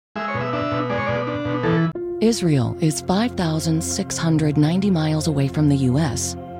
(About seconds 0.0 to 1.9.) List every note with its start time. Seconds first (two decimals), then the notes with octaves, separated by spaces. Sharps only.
0.16 G#3 E5
0.28 C#5
0.34 B2
0.41 E5
0.53 D4 E5
0.71 B2
0.90 G#3 D5
0.98 C#5
1.06 B2 D5
1.27 D4
1.45 B2
1.63 E3 A4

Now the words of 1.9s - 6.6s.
Israel is 5,690 miles away from the U.S.,